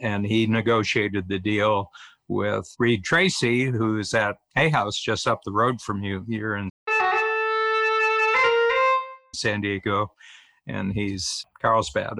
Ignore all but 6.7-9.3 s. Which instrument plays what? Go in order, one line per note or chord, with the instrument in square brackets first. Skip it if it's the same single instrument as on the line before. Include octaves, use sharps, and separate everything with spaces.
[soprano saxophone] A4
F#4
A4
C5
A#4
C5